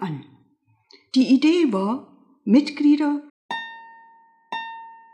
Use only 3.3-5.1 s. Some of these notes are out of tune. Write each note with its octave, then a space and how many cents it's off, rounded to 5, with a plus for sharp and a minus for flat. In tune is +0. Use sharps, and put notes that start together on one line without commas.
A#5 -35
A#5 -40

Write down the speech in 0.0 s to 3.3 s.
an. Die Idee war, Mitglieder